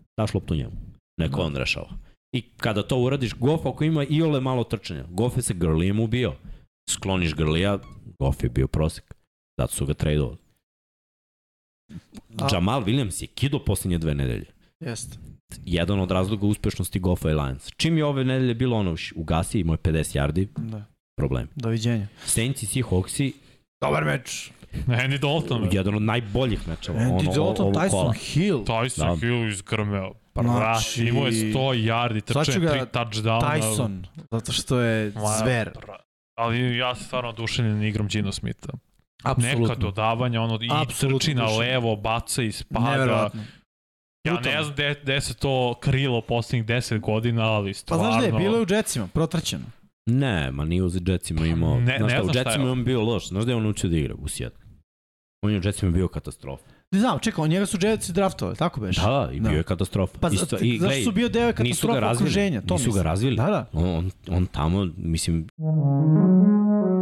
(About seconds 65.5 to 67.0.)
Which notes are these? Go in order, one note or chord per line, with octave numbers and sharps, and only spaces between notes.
D#3
D#3
C#3
D#3
G#3
F#3
G#3
G#3
F#3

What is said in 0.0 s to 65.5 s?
Daš loptu njemu. Neko Da. on rešava. I kada to uradiš, Goff ako ima i ole malo trčanja, Goff je se Grlijem ubio. Skloniš Grlija, Goff je bio prosek. Zato su ga tradeovali. A- Jamal Williams je kido posljednje dve nedelje Jeste. jedan od razloga uspešnosti Goffa i Lions. Čim je ove nedelje bilo ono, ugasi, imao je 50 yardi, Da. problem. Doviđenja. Saints i Seahawksi, Dobar meč. Andy Dalton. jedan od najboljih mečeva. Andy ono, Dalton, ovog Tyson kola. Hill. Tyson Da. Hill izgrmeo. Znači- Znači... Imao je 100 yardi, Sad ću trče ga 3 touchdowna. Tyson, zato što je zver. bra- Ali ja sam stvarno oduševljen igrom Gino Smitha. Neka Apsolutno. dodavanja, ono, i Apsolutno trči na levo, baca i spada. Neverovatno. Ja Brutalno. ne znam gde, gde se to krilo poslednjih 10 godina, ali Pa stvarno... znaš da je, bilo je u Jetsima, protraćeno. Ne, ma nije u Jetsima imao. Ne- znaš ne šta, u znam šta je Jetsima je on. bio loš. Znaš da je on učio da igra u Seattle? On je u Jetsima bio katastrofa. Ne znam, čekaj, njega su Jetsi draftovali, tako beš? Da, da, i bio Da. je katastrofa. Pa Isto, i, zašto glej, su bio deo katastrofa razvili, okruženja? To nisu ga razvili. Da, da. On, on, tamo, mislim,